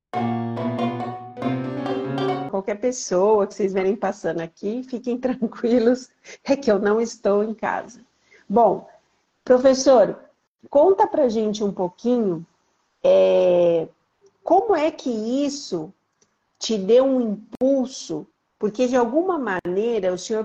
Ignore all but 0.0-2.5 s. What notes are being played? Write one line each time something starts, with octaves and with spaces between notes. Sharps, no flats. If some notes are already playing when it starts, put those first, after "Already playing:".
A#2 A#3 F#4
B2 B3 E4
B2 B3 F4
F#4
B3
C3 C4 F4
D4
C#4
G4
C4
C#3 C#4
G4
F#4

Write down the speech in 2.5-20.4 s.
qualquer pessoa que vocês verem passando aqui, fiquem tranquilos, é que eu não estou em casa. Bom, professor, conta pra gente um pouquinho é, como é que isso te deu um impulso? Porque de alguma maneira o senhor